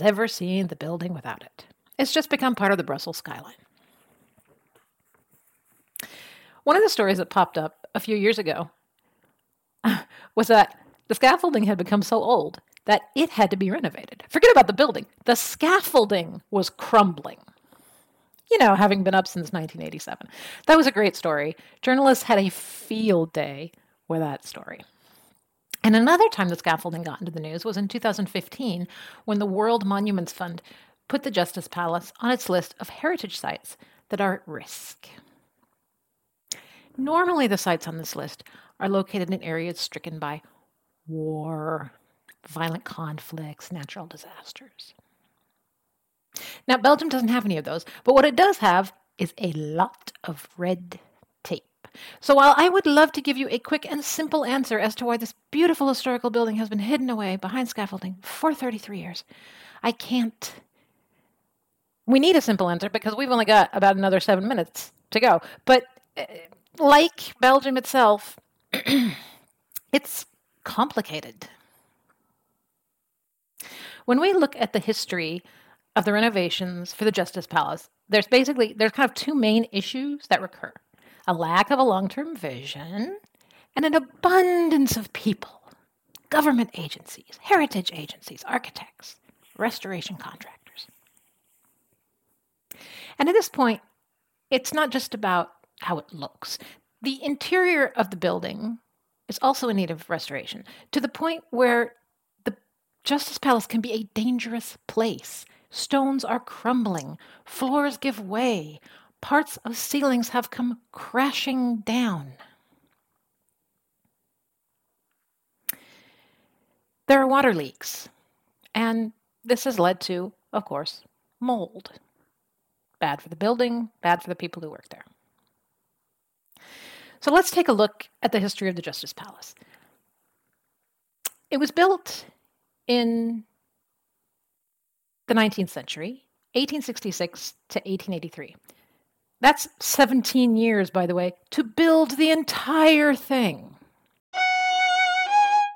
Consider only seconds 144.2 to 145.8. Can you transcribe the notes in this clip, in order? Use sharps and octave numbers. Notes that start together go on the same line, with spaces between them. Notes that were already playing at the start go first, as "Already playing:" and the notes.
F#5
G#5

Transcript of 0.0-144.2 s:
ever seen the building without it. It's just become part of the Brussels skyline. One of the stories that popped up a few years ago was that the scaffolding had become so old that it had to be renovated. Forget about the building, the scaffolding was crumbling you know, having been up since 1987. That was a great story. Journalists had a field day with that story. And another time the scaffolding got into the news was in 2015 when the World Monuments Fund put the Justice Palace on its list of heritage sites that are at risk. Normally, the sites on this list are located in areas stricken by war, violent conflicts, natural disasters. Now, Belgium doesn't have any of those, but what it does have is a lot of red tape. So while I would love to give you a quick and simple answer as to why this beautiful historical building has been hidden away behind scaffolding for 33 years, I can't. We need a simple answer because we've only got about another seven minutes to go. But uh, like Belgium itself, it's complicated. When we look at the history of the renovations for the Justice Palace, there's basically there's kind of two main issues that recur. A lack of a long-term vision and an abundance of people, government agencies, heritage agencies, architects, restoration contractors. And at this point, it's not just about how it looks. The interior of the building is also in need of restoration to the point where the Justice Palace can be a dangerous place Stones are crumbling, floors give way, parts of ceilings have come crashing down. There are water leaks, and this has led to, of course, mold. Bad for the building, bad for the people who work there. So let's take a look at the history of the Justice Palace. It was built in the 19th century, 1866 to 1883. That's 17 years, by the way, to build the entire thing